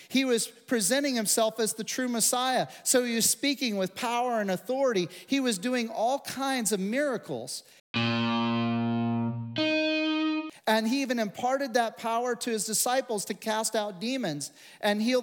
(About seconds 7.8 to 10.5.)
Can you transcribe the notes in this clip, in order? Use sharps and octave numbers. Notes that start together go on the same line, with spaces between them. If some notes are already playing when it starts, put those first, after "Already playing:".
A#2
D#4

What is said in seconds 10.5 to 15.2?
And he even imparted that power to his disciples to cast out demons and heal